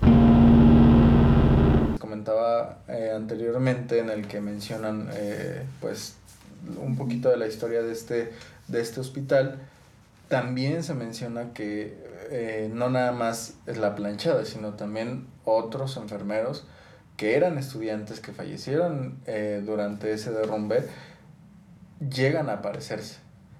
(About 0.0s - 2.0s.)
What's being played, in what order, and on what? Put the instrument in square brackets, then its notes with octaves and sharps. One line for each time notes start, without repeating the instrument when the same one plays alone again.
[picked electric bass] F1 D2 A#3